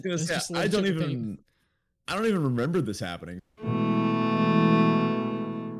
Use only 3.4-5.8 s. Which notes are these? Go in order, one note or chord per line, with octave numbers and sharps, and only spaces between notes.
B2 E3 G#3 A3